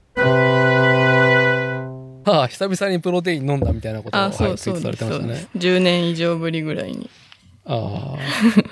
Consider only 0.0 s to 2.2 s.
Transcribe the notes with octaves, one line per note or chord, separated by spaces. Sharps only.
C3 B4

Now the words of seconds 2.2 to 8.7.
ああ、久々にプロテイン飲んだみたいなことを、あ、そうはい、ツイート。されてましたねそうです。。10年以上ぶりぐらいに。ああ。